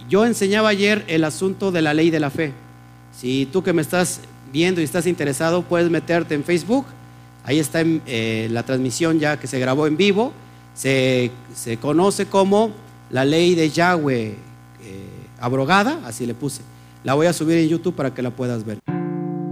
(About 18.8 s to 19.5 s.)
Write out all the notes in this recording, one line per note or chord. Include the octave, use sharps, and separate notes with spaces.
D3 F3